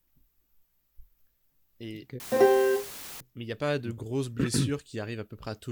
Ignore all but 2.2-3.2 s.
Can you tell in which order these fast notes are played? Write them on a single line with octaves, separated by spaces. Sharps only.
C4 C5 G4